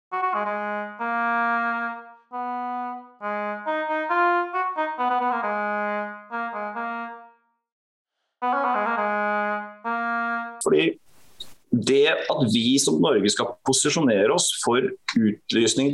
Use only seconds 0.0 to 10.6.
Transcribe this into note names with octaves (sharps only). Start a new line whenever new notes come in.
F#4
F#4
G#3
G#3
A#3
B3
G#3
D#4
D#4
F4
F#4
D#4
B3
B3
B3
A#3
G#3
A#3
G#3
A#3
B3
C#4
B3
G#3
A#3
G#3
A#3